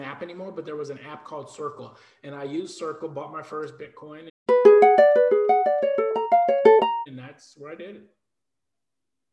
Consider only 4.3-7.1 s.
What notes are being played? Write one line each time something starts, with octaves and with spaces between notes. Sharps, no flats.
B4
G#4
F#5
D5
B4
G#4
F#5
D5
C#5
A4
A#5
F5
C#5
A4
A#5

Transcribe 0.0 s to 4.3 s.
app anymore. But there was an app called Circle, and I used Circle, bought my first Bitcoin,